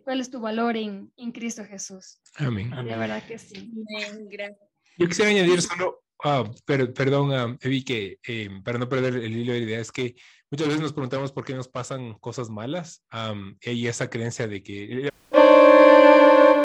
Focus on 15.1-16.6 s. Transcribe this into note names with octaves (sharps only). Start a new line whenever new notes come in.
D4 D#4 C5 C#5